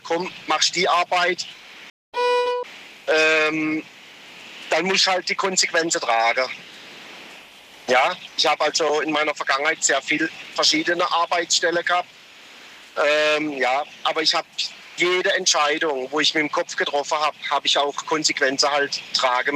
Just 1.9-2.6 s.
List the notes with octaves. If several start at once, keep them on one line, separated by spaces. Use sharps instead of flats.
B4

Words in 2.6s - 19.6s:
ähm, dann muss ich halt die Konsequenzen tragen. Ja, ich habe also in meiner Vergangenheit sehr viel verschiedene Arbeitsstellen gehabt. Ähm, ja, aber ich habe jede Entscheidung, wo ich mit dem Kopf getroffen habe, habe ich auch Konsequenzen halt tragen